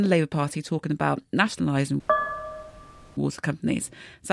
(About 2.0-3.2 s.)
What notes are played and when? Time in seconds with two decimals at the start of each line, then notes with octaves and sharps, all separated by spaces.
2.09 D#5 D6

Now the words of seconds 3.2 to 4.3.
water companies. So